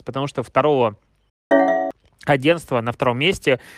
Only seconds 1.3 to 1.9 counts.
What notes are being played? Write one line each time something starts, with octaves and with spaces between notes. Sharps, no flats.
C#4 E4 G#4 C#5 E5
F#5
E5